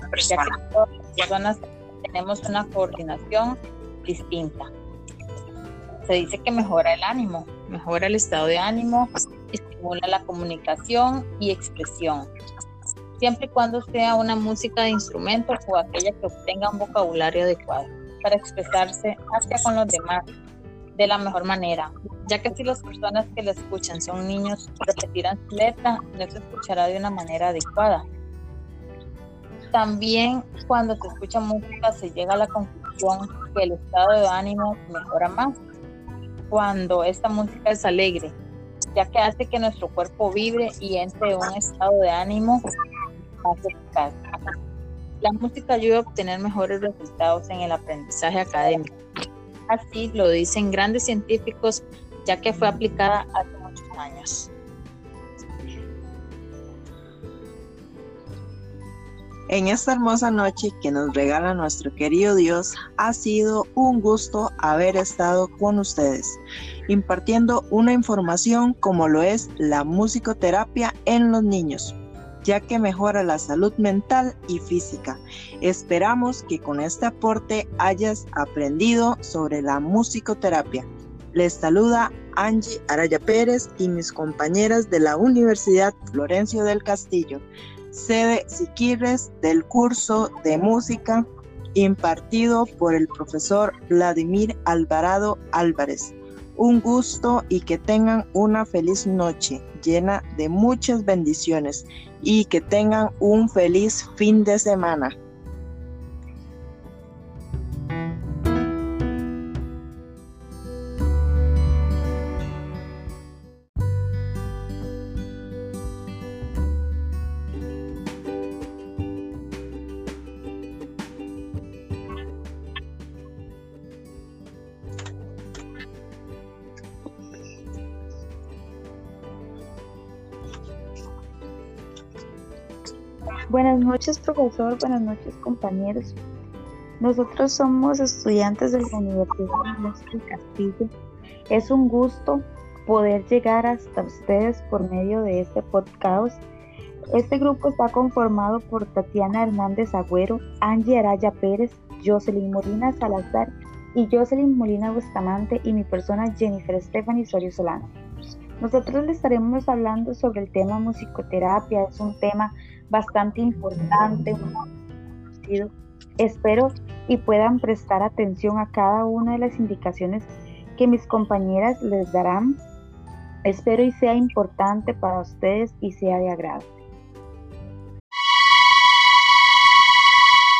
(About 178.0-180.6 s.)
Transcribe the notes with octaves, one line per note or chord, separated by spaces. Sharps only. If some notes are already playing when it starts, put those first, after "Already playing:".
B5 C#6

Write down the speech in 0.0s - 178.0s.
ya que todas las personas tenemos una coordinación distinta. Se dice que mejora el ánimo, mejora el estado de ánimo, estimula la comunicación y expresión, siempre y cuando sea una música de instrumento o aquella que obtenga un vocabulario adecuado para expresarse hacia con los demás de la mejor manera, ya que si las personas que la escuchan son niños, repetirán su letra, no se escuchará de una manera adecuada. También cuando se escucha música se llega a la conclusión que el estado de ánimo mejora más cuando esta música es alegre, ya que hace que nuestro cuerpo vibre y entre en un estado de ánimo La música ayuda a obtener mejores resultados en el aprendizaje académico. Así lo dicen grandes científicos, ya que fue aplicada hace muchos años. En esta hermosa noche que nos regala nuestro querido Dios, ha sido un gusto haber estado con ustedes, impartiendo una información como lo es la musicoterapia en los niños, ya que mejora la salud mental y física. Esperamos que con este aporte hayas aprendido sobre la musicoterapia. Les saluda Angie Araya Pérez y mis compañeras de la Universidad Florencio del Castillo sede Siquirres del curso de música impartido por el profesor Vladimir Alvarado Álvarez. Un gusto y que tengan una feliz noche llena de muchas bendiciones y que tengan un feliz fin de semana. Buenas noches, profesor. Buenas noches, compañeros. Nosotros somos estudiantes de la Universidad de Castillo. Es un gusto poder llegar hasta ustedes por medio de este podcast. Este grupo está conformado por Tatiana Hernández Agüero, Angie Araya Pérez, Jocelyn Molina Salazar y Jocelyn Molina Bustamante y mi persona Jennifer Stephanie Sorio Solano. Nosotros le estaremos hablando sobre el tema musicoterapia, es un tema bastante importante, Espero y puedan prestar atención a cada una de las indicaciones que mis compañeras les darán. Espero y sea importante para ustedes y sea de agrado.